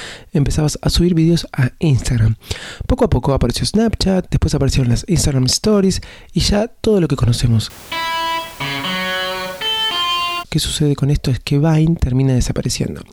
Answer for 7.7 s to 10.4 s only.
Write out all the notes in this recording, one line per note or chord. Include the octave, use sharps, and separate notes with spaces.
E4
C#3
F#3
A4
F4